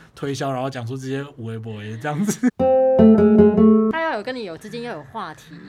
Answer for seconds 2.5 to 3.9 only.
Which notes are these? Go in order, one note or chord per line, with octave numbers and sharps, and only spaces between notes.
C4
A3
G#3
G#3
A3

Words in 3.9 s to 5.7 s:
他要有跟你有之间要有话题。